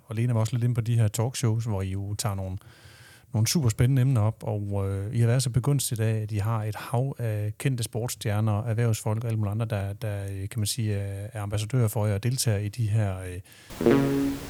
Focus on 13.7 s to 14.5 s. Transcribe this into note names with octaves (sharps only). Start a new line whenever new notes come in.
E2
A#2
C#3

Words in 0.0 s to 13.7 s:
Og Lena var også lidt inde på de her talkshows, hvor I jo tager nogle, nogle super spændende emner op, og øh, I har været så begunstigt af, at I har et hav af kendte sportsstjerner, erhvervsfolk og alle mulige andre, der, der øh, kan man sige, øh, er ambassadører for jer og deltager i de her, øh,